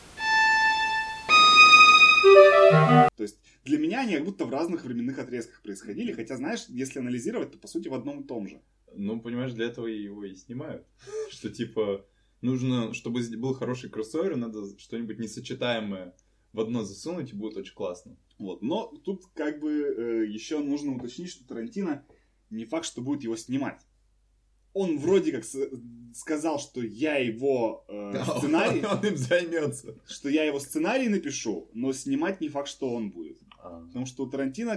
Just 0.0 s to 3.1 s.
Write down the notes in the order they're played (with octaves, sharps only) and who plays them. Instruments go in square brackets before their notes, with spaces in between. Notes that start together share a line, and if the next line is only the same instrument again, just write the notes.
[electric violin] A5
D#6
[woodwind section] G4
D5
E5
D#3
B3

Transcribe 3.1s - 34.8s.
То есть для меня они как будто в разных временных отрезках происходили, хотя, знаешь, если анализировать, то по сути в одном и том же. Ну, понимаешь, для этого его и снимают. Что типа нужно, чтобы был хороший кроссовер, надо что-нибудь несочетаемое в одно засунуть, и будет очень классно. Вот. Но тут как бы э, еще нужно уточнить, что Тарантино не факт, что будет его снимать. Он вроде как с- сказал, что я его э, сценарий, Он им займется. что я его сценарий напишу, но снимать не факт, что он будет. А, Потому что у Тарантино,